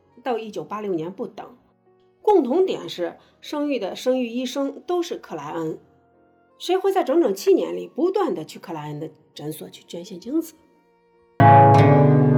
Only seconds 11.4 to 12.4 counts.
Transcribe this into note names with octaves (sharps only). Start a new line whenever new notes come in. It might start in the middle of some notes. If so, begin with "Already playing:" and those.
Already playing: A2 C#3 E3
B2 D3 E3